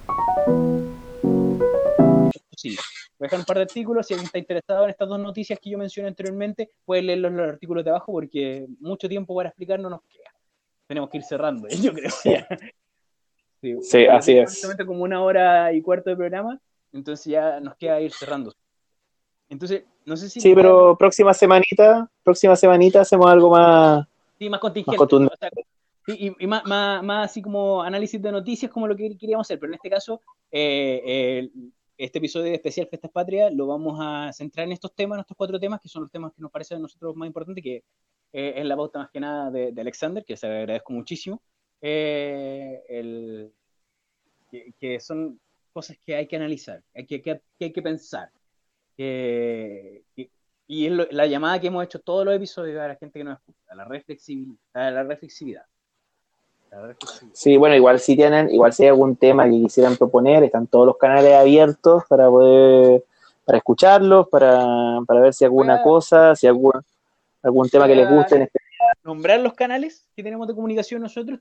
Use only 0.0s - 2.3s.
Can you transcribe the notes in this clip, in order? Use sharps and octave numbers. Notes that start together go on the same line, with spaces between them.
C#6
A#5
F#5
D5
E3 B3 B4
C#3 F#3 A#3
B4
C#5
D5
C#3 E3 G3 B3 E5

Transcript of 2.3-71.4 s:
sí, voy a dejar un par de artículos. Si alguien está interesado en estas dos noticias que yo mencioné anteriormente, puede leer los, artículos de abajo porque mucho tiempo para explicar no nos queda. Tenemos que ir cerrando, yo creo. Sí, así es. como una hora y cuarto de programa, entonces ya nos queda ir cerrando. Entonces, no sé si. Sí, pero próxima semanita, próxima semanita hacemos algo más. Sí, más contingente. y, más, más, así como análisis de noticias, como lo que queríamos hacer, pero en este caso, eh, este episodio especial Festas Patrias lo vamos a centrar en estos temas, en estos cuatro temas, que son los temas que nos parecen a nosotros más importantes, que eh, es la pauta más que nada de, de Alexander, que se agradezco muchísimo. Eh, que, son cosas que hay que analizar, hay que, que, hay que pensar. Y es la llamada que hemos hecho todos los episodios a la gente que nos escucha, la reflexividad. La reflexividad. Sí, bueno, igual si tienen, igual si hay algún tema que quisieran proponer, están todos los canales abiertos para poder, para escucharlos, para, para ver si alguna cosa, si algún, algún tema que les guste en especial nombrar los canales que tenemos de comunicación nosotros.